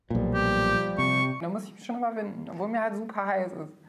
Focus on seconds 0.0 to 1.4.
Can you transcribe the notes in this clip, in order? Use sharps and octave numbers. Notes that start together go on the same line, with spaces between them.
B1 A#2 F3 G3
G4
C3 C#6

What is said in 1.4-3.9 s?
Da muss ich mich schon überwinden, obwohl mir halt super heiß ist.